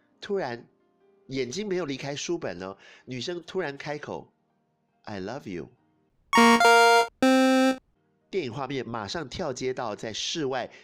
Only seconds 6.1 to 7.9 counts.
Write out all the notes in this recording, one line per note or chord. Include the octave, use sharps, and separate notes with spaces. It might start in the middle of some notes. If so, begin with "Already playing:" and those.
A#3 A#5 C#6
A#4 F5
C4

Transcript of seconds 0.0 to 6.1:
突然眼睛没有离开书本哦，女生突然开口：“I love you。”